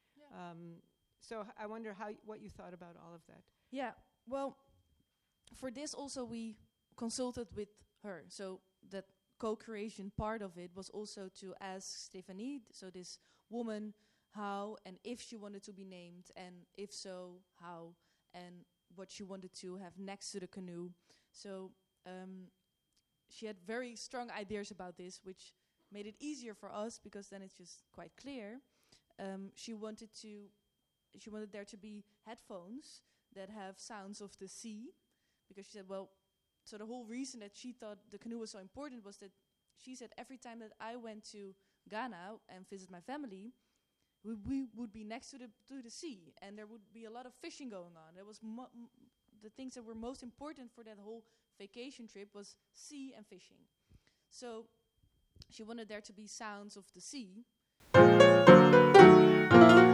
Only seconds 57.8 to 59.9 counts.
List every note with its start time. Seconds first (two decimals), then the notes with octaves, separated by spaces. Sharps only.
57.94 A#2 F3 G#3 C5
58.20 C#5
58.47 D3 F#3 A#3 C5
58.73 B4
58.94 G4
58.99 D#3 F#3 A3 F#4
59.50 A#2 F3 A#3 F4
59.61 E4
59.69 F4
59.77 F#4